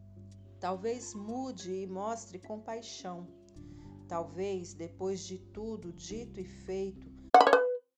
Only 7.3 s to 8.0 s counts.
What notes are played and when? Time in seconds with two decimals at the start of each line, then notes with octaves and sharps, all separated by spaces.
7.34 F#5
7.41 B5
7.47 C#5
7.53 B4